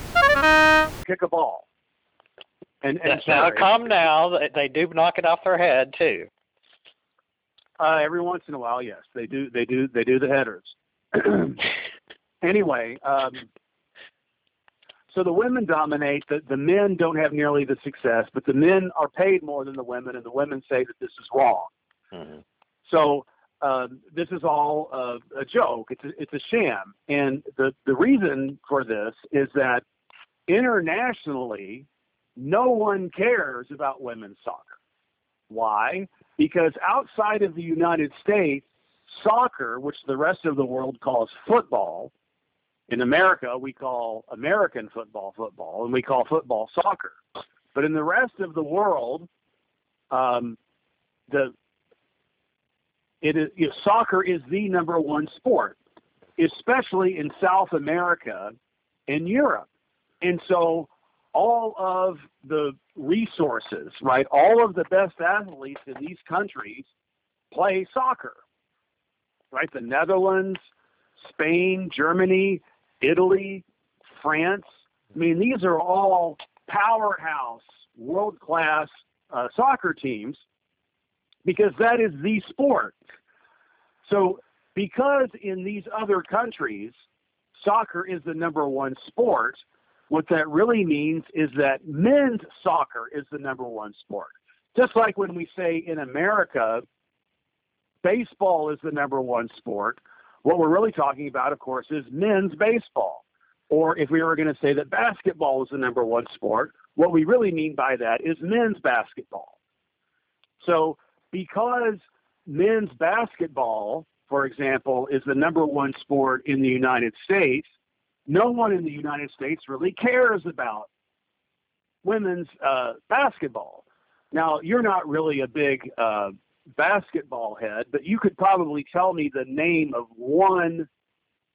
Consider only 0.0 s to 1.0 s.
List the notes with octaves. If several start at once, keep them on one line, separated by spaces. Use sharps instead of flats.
F5
C#5
D5
C#4
D#4